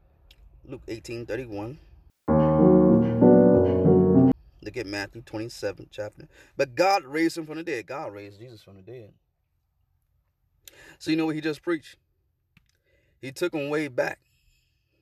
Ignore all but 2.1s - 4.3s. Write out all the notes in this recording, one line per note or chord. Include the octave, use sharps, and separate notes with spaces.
D#2
D#3 F#3
A#2
F#3 B3 D4
F#2
D3 F#3 A#3
C3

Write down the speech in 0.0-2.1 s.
Luke 18 31.